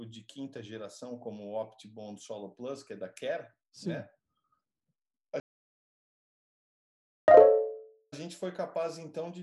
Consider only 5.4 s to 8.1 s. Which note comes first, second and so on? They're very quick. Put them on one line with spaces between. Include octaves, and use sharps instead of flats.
D#5 F5 C5 A4 C#5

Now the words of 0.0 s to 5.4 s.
de quinta geração como o OptiBond Solo Plus, que é da Care, né? A